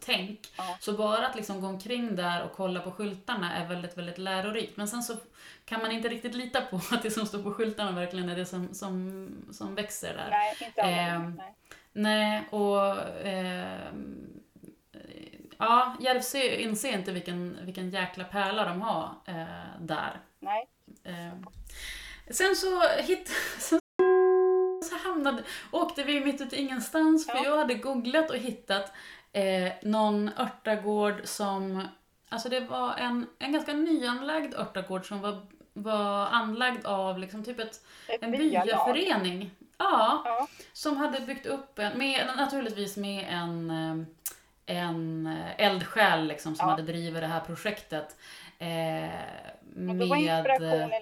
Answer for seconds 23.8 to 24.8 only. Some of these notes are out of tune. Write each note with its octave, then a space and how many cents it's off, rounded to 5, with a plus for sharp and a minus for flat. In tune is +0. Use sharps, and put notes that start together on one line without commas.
F#4 +10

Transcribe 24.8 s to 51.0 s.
så hamnade, åkte vi mitt ute ingenstans för Ja. jag hade googlat och hittat eh, någon örtagård som, alltså det var en, en ganska nyanlagd örtagård som var, var anlagd av liksom typ ett, Ett en byaförening. Ja, Ja, som hade byggt upp en, med, naturligtvis med en, eh, en eh, eldsjäl liksom, som Ja. hade drivit det här projektet. Eh, och då var med, inspirationen